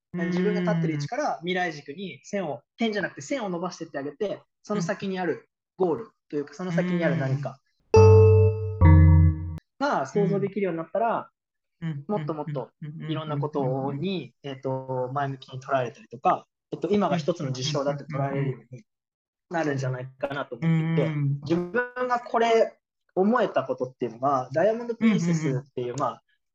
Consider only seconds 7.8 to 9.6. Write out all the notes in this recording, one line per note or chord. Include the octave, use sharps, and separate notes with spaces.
G2 A4
F2 D#3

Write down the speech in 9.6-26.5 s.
が想像できるようになったら、もっともっといろんなことに、えー、と前向きに捉えたりとか、えっと、今が一つの事象だって捉えるようになるんじゃないかなと思っていて、自分がこれ思えたことっていうのが、ダイヤモンド・プリンセスっていう、まあ、